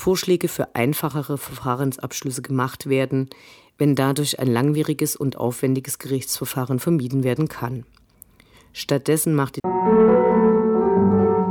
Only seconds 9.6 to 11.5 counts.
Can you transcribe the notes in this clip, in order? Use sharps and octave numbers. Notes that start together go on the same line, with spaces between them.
F#3
A3 A4
F#3 B4
A3 A4
A3 A4
F#3
G4
G2
A4
F#3